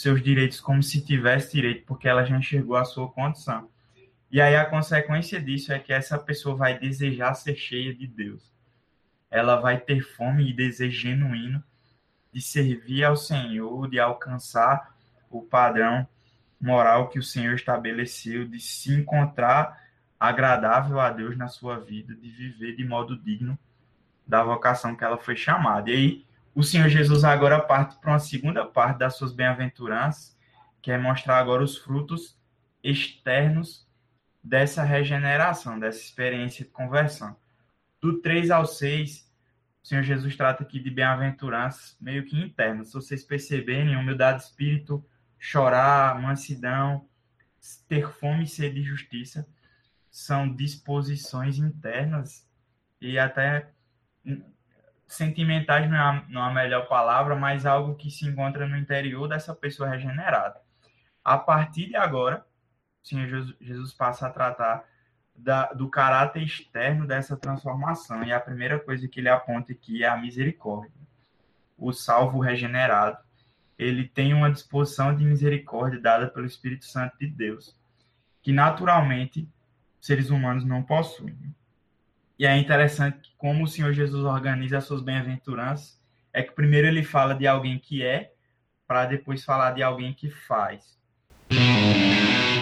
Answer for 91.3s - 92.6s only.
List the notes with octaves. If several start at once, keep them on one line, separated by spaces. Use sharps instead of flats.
C3
B2
G#2
G2
G#2
B2